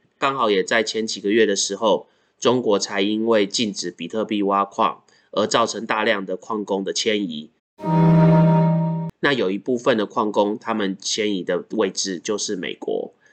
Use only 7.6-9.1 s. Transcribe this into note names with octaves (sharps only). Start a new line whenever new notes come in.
E3 G3 D#4